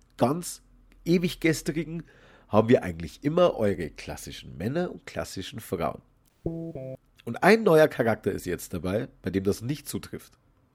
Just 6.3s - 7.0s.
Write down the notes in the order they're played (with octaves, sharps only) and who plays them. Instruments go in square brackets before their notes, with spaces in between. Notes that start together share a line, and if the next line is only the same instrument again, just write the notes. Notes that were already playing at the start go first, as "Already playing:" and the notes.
[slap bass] E3
C3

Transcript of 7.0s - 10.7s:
Und ein neuer Charakter ist jetzt dabei, bei dem das nicht zutrifft.